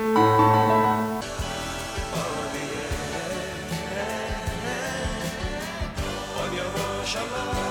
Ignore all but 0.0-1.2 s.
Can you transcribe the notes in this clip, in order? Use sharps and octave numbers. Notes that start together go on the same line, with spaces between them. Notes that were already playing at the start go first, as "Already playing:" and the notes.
Already playing: A3
A2 F#5 B5
A2 A5 C#6
F#5 B5
A3
E5 A5
A3 F#5 B5